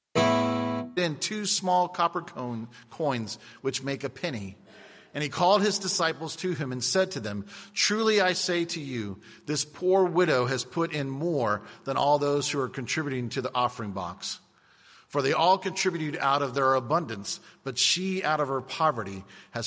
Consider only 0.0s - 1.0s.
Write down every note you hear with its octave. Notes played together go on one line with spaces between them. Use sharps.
E2 A2 E4